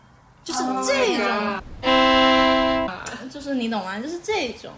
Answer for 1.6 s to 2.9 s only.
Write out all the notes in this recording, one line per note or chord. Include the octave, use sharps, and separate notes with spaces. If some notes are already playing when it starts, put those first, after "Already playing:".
C4 E4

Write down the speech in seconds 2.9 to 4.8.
Oh 就是你懂吗？就是这种。